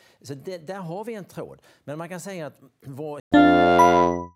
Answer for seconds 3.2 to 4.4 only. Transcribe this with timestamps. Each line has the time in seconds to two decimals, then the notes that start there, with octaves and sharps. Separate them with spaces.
3.34 F2 D4 F5
3.79 B5